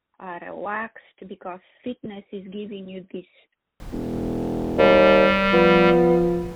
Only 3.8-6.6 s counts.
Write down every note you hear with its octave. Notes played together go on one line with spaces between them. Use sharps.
E1
D#2 G3
F3 B3